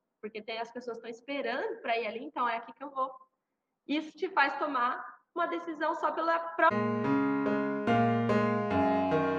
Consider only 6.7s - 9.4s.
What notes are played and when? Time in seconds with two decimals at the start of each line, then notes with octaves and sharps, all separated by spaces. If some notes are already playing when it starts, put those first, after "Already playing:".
Already playing: A#2 G#3
7.04 C#3
7.46 G#3
7.87 A#2 F5
8.29 G#3
8.71 F#2
9.11 D#3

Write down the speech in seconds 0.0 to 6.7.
Porque tem, as pessoas estão esperando para ir ali, então é aqui que eu vou. Isso te faz tomar uma decisão só pela,